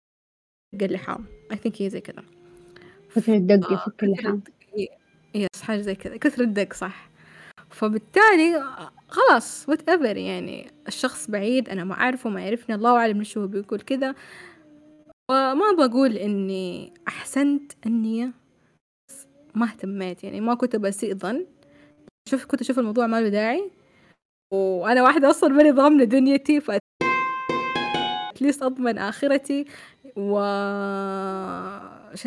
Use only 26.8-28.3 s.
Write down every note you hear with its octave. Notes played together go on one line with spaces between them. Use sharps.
C5
C5
G#5
F#5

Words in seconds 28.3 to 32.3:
least أضمن آخرتي. و شو